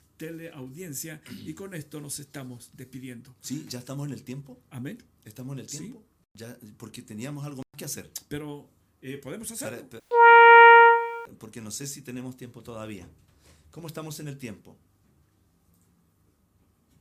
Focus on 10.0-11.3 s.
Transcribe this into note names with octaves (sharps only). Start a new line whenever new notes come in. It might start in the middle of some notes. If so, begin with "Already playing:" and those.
A#4